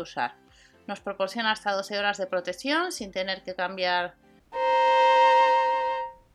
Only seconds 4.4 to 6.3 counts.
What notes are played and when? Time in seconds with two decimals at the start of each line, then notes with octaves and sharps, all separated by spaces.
4.56 C5 A#5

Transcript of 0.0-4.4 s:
usar. Nos proporciona hasta 12 horas de protección sin tener que cambiar